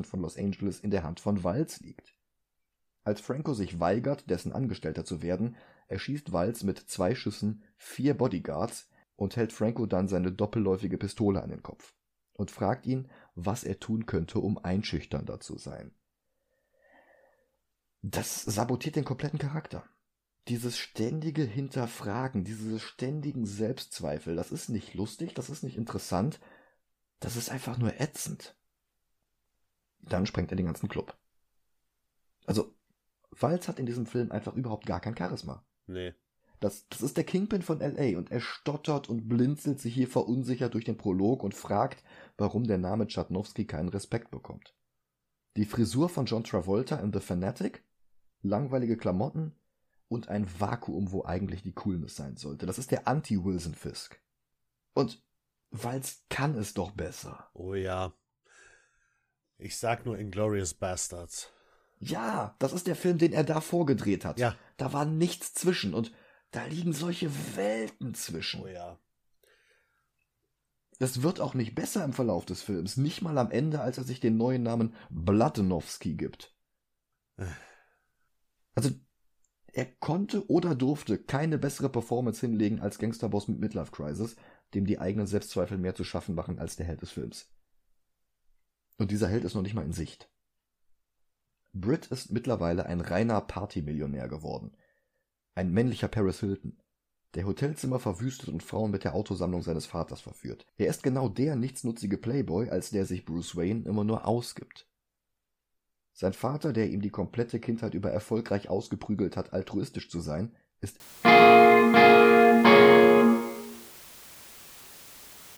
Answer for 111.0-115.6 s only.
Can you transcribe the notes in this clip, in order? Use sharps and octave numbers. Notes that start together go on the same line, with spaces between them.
A#3 F4 G#4
A#3 F4 G#4
A#3 F4 G#4 C#5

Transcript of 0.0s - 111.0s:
von Los Angeles in der Hand von Walz liegt. Als Franco sich weigert, dessen Angestellter zu werden, erschießt Walz mit zwei Schüssen vier Bodyguards und hält Franco dann seine doppelläufige Pistole an den Kopf und fragt ihn, was er tun könnte, um einschüchternder zu sein. Das sabotiert den kompletten Charakter. Dieses ständige Hinterfragen, diese ständigen Selbstzweifel, das ist nicht lustig, das ist nicht interessant, das ist einfach nur ätzend. Dann sprengt er den ganzen Club. Also, Walz hat in diesem Film einfach überhaupt gar kein Charisma. Nee. Das, das ist der Kingpin von LA und er stottert und blinzelt sich hier verunsichert durch den Prolog und fragt, warum der Name Chatnowski keinen Respekt bekommt. Die Frisur von John Travolta in The Fanatic, langweilige Klamotten und ein Vakuum, wo eigentlich die Coolness sein sollte. Das ist der Anti-Wilson Fisk. Und Walz kann es doch besser. Oh ja. Ich sag nur Inglorious Bastards. Ja, das ist der Film, den er da vorgedreht hat. Ja. Da war nichts zwischen und da liegen solche Welten zwischen. Oh ja. Das wird auch nicht besser im Verlauf des Films, nicht mal am Ende, als er sich den neuen Namen Bladenowski gibt. Also, er konnte oder durfte keine bessere Performance hinlegen als Gangsterboss mit Midlife Crisis, dem die eigenen Selbstzweifel mehr zu schaffen machen als der Held des Films. Und dieser Held ist noch nicht mal in Sicht. Britt ist mittlerweile ein reiner Partymillionär geworden ein männlicher Paris Hilton. der Hotelzimmer verwüstet und Frauen mit der Autosammlung seines Vaters verführt. Er ist genau der nichtsnutzige Playboy, als der sich Bruce Wayne immer nur ausgibt. Sein Vater, der ihm die komplette Kindheit über erfolgreich ausgeprügelt hat, altruistisch zu sein, ist